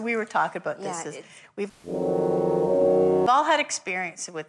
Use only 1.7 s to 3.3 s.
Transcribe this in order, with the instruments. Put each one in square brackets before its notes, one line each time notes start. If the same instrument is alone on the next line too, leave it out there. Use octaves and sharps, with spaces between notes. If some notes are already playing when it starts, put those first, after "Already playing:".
[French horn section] F2 D#3 F#3
F#2 D#3 F#3 C#5